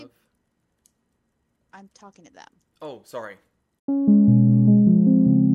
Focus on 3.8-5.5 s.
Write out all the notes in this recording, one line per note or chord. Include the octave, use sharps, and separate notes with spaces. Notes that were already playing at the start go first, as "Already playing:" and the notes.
C#4
G#3
B2
B2
G#3
F3
C4
C#3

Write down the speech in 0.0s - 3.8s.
of. I'm talking to them. Oh, sorry.